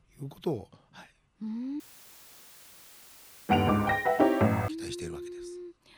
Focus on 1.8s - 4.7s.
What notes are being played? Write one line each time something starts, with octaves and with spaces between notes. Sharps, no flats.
G1 D#2 F#5 D7 F7
C#2 G#2 D6
G5 A#6
B4 E5 F#5 G5
C4 D#4 E4 G4 C#5
A1 F#2 A2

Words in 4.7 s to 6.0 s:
期待しているわけです。